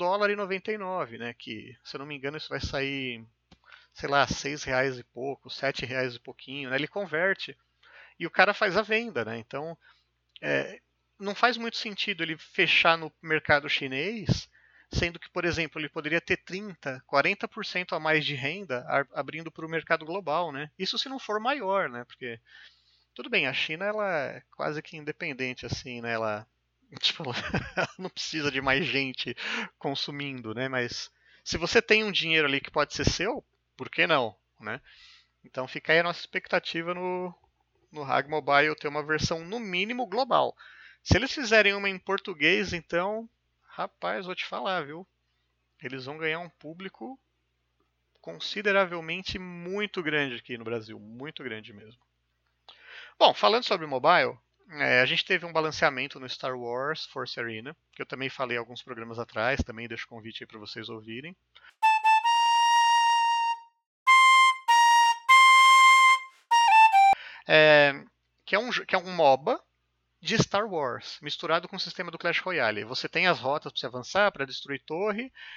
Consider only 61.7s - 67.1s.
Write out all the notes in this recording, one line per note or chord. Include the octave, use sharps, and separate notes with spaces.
A5
A5
A#5
C6
A#5
C6
A#5
G5
A5
G5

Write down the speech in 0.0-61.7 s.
dólar e 99, né? Que, se eu não me engano, isso vai sair, sei lá, seis reais e pouco, sete reais e pouquinho, né? Ele converte e o cara faz a venda, né? Então, é, não faz muito sentido ele fechar no mercado chinês, sendo que, por exemplo, ele poderia ter 30, 40% a mais de renda abrindo para o mercado global, né? Isso se não for maior, né? Porque tudo bem, a China ela é quase que independente assim, né? Ela Tipo, não precisa de mais gente consumindo, né? Mas se você tem um dinheiro ali que pode ser seu, por que não, né? Então fica aí a nossa expectativa no, no Rag Mobile ter uma versão no mínimo global. Se eles fizerem uma em português, então, rapaz, vou te falar, viu? Eles vão ganhar um público consideravelmente muito grande aqui no Brasil, muito grande mesmo. Bom, falando sobre mobile, é, a gente teve um balanceamento no Star Wars Force Arena, que eu também falei alguns programas atrás, também deixo o convite aí para vocês ouvirem.